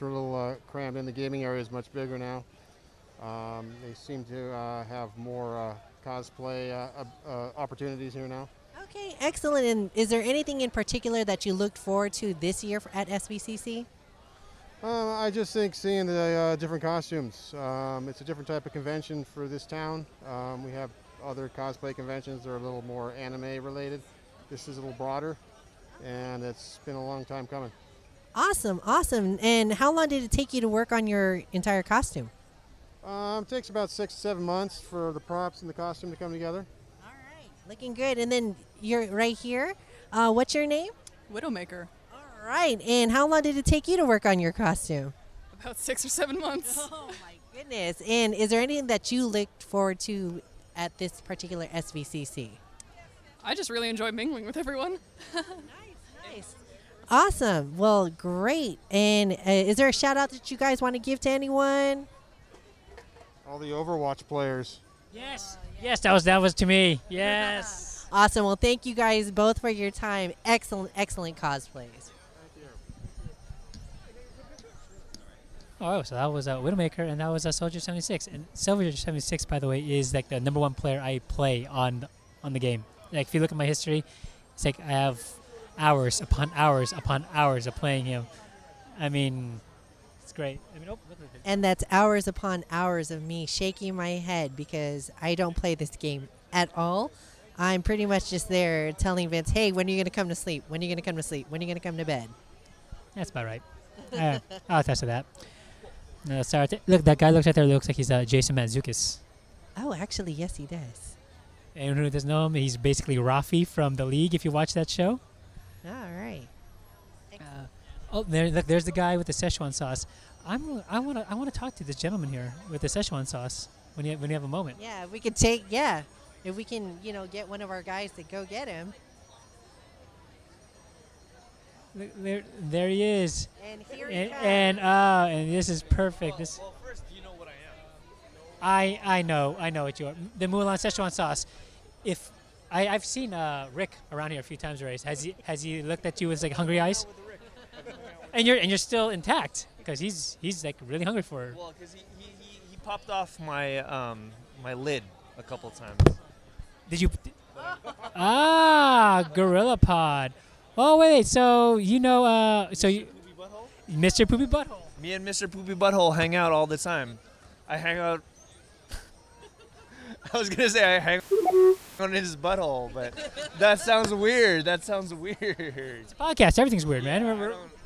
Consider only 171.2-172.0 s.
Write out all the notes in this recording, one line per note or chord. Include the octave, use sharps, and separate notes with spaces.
G4
A4
F4
F#5
F#4